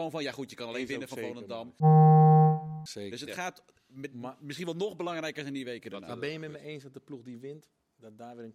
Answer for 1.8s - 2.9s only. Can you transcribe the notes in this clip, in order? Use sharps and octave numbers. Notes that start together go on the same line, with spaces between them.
D#3